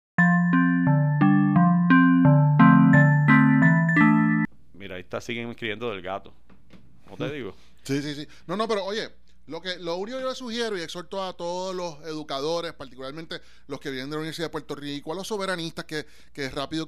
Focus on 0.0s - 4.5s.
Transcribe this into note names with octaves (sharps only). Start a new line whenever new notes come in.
F3 A6
C4
D3
G3 D4
F3
C4
D3
F3 A3 C4
D3 A6
A3 C4 B6
E3 A6
A6
A3 D4 B6